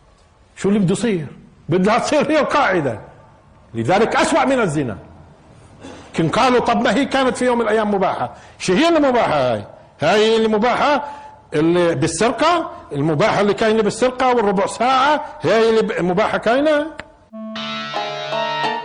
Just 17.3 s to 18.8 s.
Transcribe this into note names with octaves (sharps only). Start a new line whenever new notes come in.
A3
D3
F4 G#4 D#5 F5
A3 A#5
A#3 A4 A5